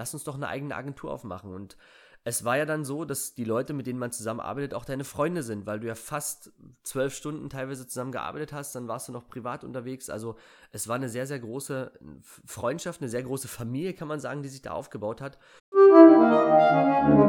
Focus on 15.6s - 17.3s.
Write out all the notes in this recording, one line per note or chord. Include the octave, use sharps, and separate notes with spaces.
G4
E4
D#3
A#3
D#5
D#3
F5
C#4
C#4
D2
G#3